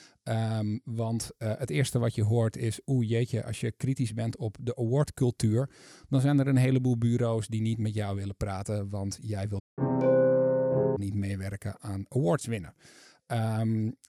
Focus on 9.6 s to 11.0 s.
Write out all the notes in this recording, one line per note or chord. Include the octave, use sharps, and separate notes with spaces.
E2 C3 E3 G3 C4
C5
C3 E3 G#3 C4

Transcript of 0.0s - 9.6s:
Ehm, want eh, het eerste wat je hoort is, oeh jeetje, als je kritisch bent op de awardcultuur, dan zijn er een heleboel bureaus die niet met jou willen praten, want jij wil